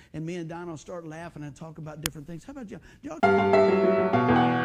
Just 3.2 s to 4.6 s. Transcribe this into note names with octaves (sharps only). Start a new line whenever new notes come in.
G2 F5
G2 F5
G2 E5
F#3
F#3
F#3
B2 F5
E2
F#5